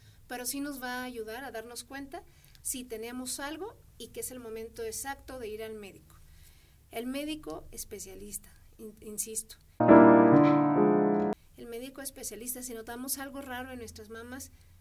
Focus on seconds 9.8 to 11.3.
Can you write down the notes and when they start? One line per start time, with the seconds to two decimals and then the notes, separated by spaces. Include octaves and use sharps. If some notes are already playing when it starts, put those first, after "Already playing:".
Already playing: A#2 D#4 F4
9.88 G3 A#3 D4 E4
10.32 D3
10.76 F3 G#3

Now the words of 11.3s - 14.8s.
el médico especialista, si notamos algo raro en nuestras mamas,